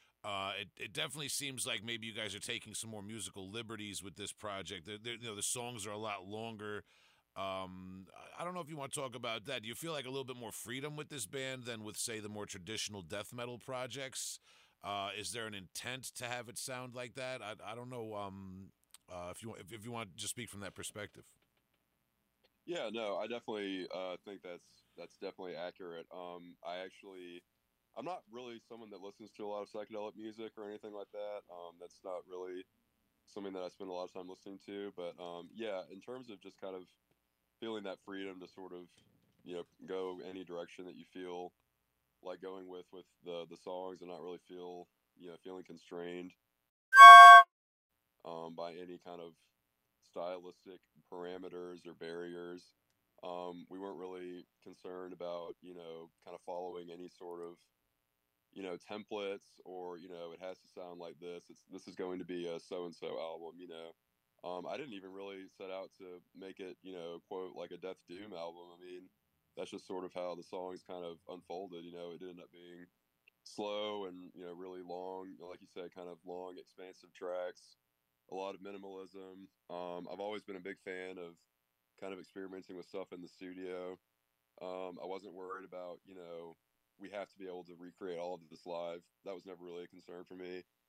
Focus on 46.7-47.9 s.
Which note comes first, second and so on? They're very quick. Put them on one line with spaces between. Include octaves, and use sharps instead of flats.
G6 C#6 F5